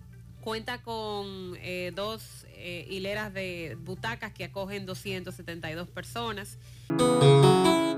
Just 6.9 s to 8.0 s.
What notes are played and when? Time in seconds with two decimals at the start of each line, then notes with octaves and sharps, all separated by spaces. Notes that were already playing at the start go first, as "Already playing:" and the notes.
Already playing: C#3 E3
6.99 B3
7.21 C#3
7.43 F#3
7.65 E4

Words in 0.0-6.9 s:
Cuenta con eh, dos eh, hileras de butacas que acogen 272 personas.